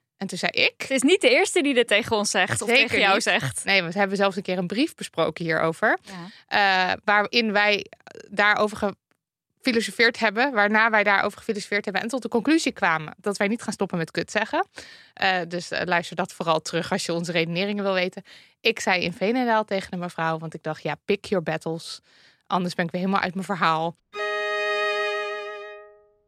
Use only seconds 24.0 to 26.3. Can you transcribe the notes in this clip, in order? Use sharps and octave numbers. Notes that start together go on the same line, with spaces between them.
G#4 D#5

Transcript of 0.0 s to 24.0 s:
En toen zei ik... het is niet de eerste die dit tegen ons zegt of Zeker tegen jou niet. zegt. Nee, we hebben zelfs een keer een brief besproken hierover. Ja. eh, waarin wij daarover gefilosofeerd hebben. Waarna wij daarover gefilosofeerd hebben. En tot de conclusie kwamen dat wij niet gaan stoppen met kut zeggen. Eh, dus eh, luister dat vooral terug als je onze redeneringen wil weten. Ik zei in Veenendaal tegen de mevrouw. Want ik dacht, ja, pick your battles. Anders ben ik weer helemaal uit mijn verhaal.